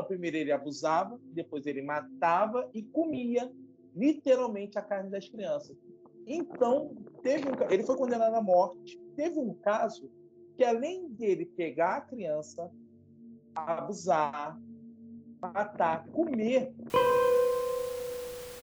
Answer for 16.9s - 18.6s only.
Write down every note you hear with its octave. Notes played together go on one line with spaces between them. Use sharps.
B4 C5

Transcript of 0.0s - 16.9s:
primeiro ele abusava, depois ele matava e comia literalmente a carne das crianças. Então, teve um, ele foi condenado à morte. Teve um caso que além dele pegar a criança, abusar, matar, comer,